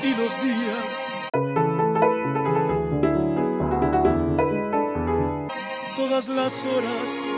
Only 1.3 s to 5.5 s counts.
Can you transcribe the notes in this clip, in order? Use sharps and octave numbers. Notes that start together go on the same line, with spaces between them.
C#3 B4
E3 A4
A3 A4
A4
E4 B4
C#3
A4
E3 G#4
A4
D2 G#4
D3
E4
F#3
B3 G#4
D2
F#4
D3 E4
F#4
E2 E4
D3
B4
G#3
D4 A4
E2
G#4
D3